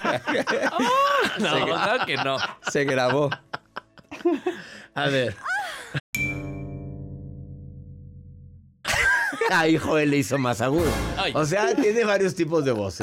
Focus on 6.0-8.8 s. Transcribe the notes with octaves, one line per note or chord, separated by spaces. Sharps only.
F1 G2 C#3 D7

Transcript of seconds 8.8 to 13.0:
Ay, joder, le hizo más agudo. O sea, tiene varios tipos de voces.